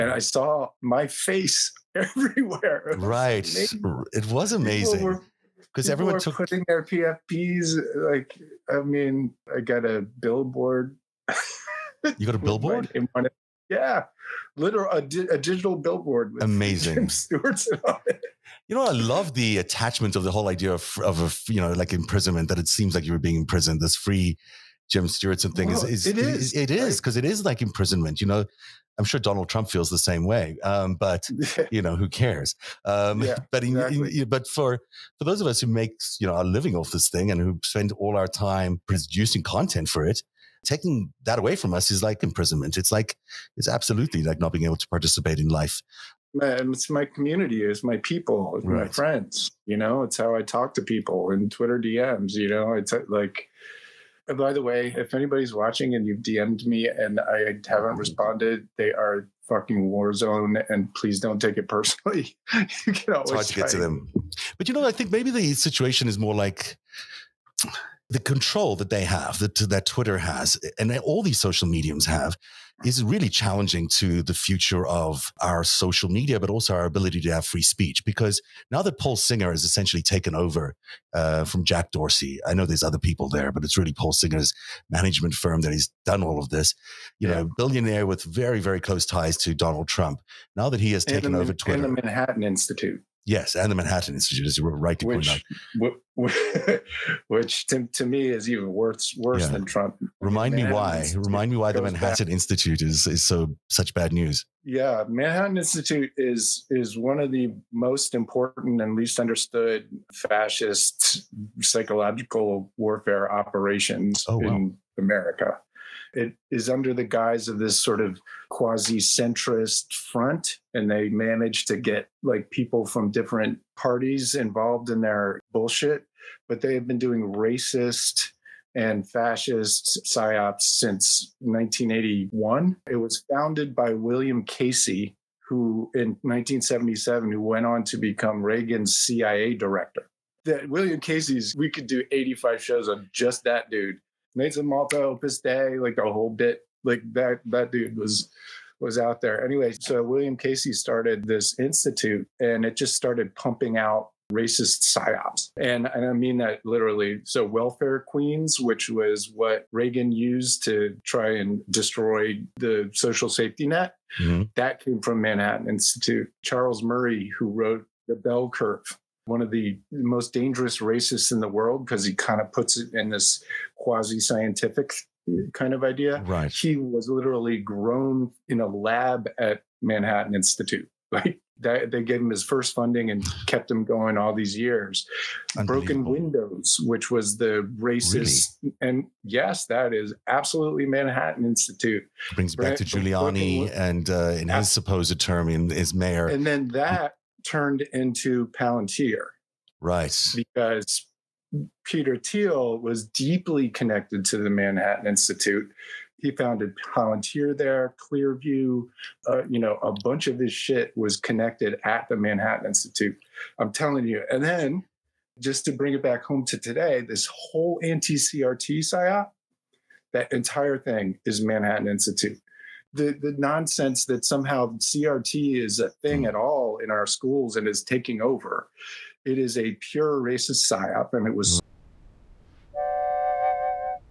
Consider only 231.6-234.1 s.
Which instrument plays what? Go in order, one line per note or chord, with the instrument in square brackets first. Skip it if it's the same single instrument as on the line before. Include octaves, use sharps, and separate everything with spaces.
[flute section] C5 D5 F#5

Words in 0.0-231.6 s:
And I saw my face everywhere. It right. Amazing. It was amazing. Because everyone took putting their PFPs. Like, I mean, I got a billboard. You got a billboard? Yeah, literal a, di- a, digital billboard with amazing Jim Stewart's on it. You know, I love the attachment of the whole idea of, of a, you know, like imprisonment, that it seems like you were being imprisoned. This free Jim Stewartson thing well, is, is, it is, it is, because right? it is like imprisonment, you know, I'm sure Donald Trump feels the same way. Um, but you know, who cares? Um, yeah, but in, exactly. in, but for for those of us who make you know a living off this thing and who spend all our time producing content for it, taking that away from us is like imprisonment. It's like, it's absolutely like not being able to participate in life. And it's my community, it's my people, it's right. my friends. You know, it's how I talk to people in Twitter DMs. You know, it's uh, like. By the way, if anybody's watching and you've DM'd me and I haven't responded, they are fucking war zone and please don't take it personally. you can always it's hard to get to them. But you know, I think maybe the situation is more like the control that they have, that, that Twitter has, and all these social mediums have, is really challenging to the future of our social media, but also our ability to have free speech. Because now that Paul Singer has essentially taken over uh, from Jack Dorsey, I know there's other people there, but it's really Paul Singer's management firm that he's done all of this. You yeah. know, billionaire with very, very close ties to Donald Trump. Now that he has and taken the, over Twitter, and the Manhattan Institute. Yes, and the Manhattan Institute, is right to which, point out. Which to, to me is even worse worse yeah. than Trump. Remind me why. Institute Remind me why the Manhattan back. Institute is is so such bad news. Yeah, Manhattan Institute is is one of the most important and least understood fascist psychological warfare operations oh, wow. in America. It is under the guise of this sort of quasi centrist front, and they manage to get like people from different parties involved in their bullshit. But they have been doing racist and fascist psyops since 1981. It was founded by William Casey, who in 1977, who went on to become Reagan's CIA director. That William Casey's, we could do 85 shows on just that dude. Nelson Malta, Opus Dei, like the whole bit. Like that that dude was was out there. Anyway, so William Casey started this institute and it just started pumping out racist psyops. And, and I mean that literally. So, welfare queens, which was what Reagan used to try and destroy the social safety net, mm-hmm. that came from Manhattan Institute. Charles Murray, who wrote The Bell Curve, one of the most dangerous racists in the world because he kind of puts it in this quasi scientific kind of idea. Right. He was literally grown in a lab at Manhattan Institute. Like that, they gave him his first funding and kept him going all these years. Broken Windows, which was the racist, really? and yes, that is absolutely Manhattan Institute. Brings back to Giuliani and uh, in his supposed term in his mayor. And then that turned into Palantir. Right. Because Peter Thiel was deeply connected to the Manhattan Institute. He founded Palantir there, Clearview, uh, you know, a bunch of this shit was connected at the Manhattan Institute. I'm telling you. And then just to bring it back home to today, this whole anti-CRT psyop, that entire thing is Manhattan Institute the the nonsense that somehow CRT is a thing mm. at all in our schools and is taking over. It is a pure racist psyop, and it was mm.